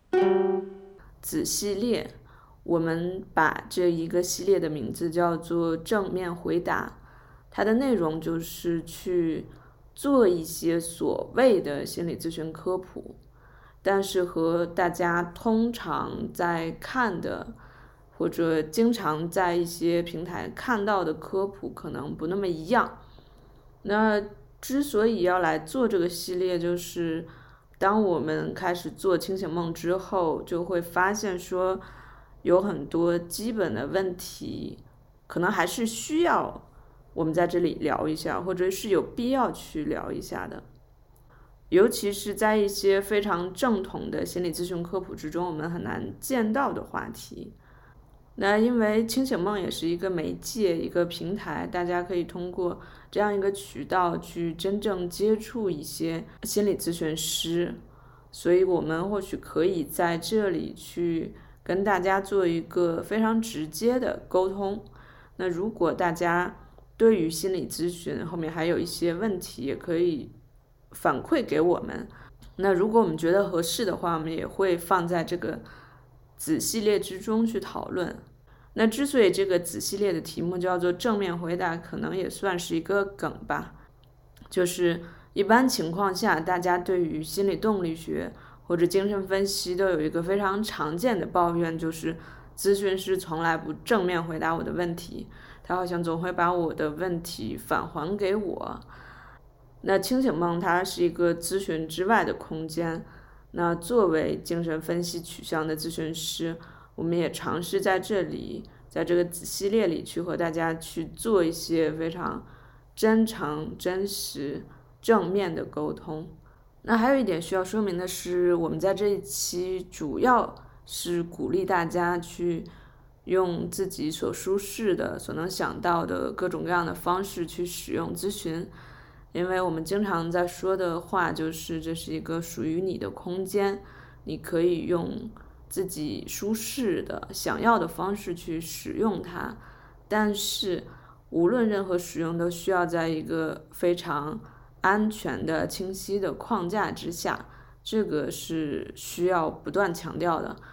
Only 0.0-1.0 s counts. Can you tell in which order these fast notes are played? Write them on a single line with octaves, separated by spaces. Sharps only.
F#4 G4 G3